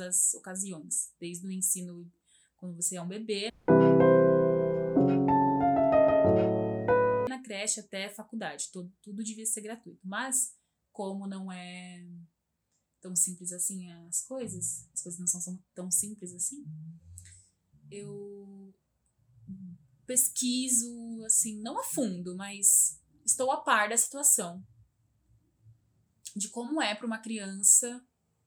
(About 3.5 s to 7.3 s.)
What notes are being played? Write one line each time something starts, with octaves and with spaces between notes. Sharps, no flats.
C3 E3 G3 B4
C5
C#3 F#3
A5
F5
E5
D#5
D#5
A2 F#3
B4